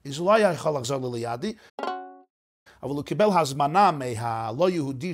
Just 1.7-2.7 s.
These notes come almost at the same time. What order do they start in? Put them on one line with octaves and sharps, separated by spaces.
C#4 F4 F#4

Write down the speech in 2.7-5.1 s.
אבל הוא קיבל הזמנה מהלא יהודי